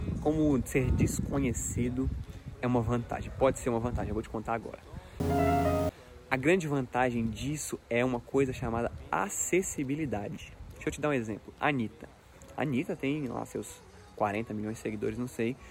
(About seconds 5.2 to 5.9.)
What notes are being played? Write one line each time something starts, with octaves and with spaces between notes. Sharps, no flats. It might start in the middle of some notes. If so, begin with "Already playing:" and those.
Already playing: F1 E2 C#3
F5
E5
F5
D#5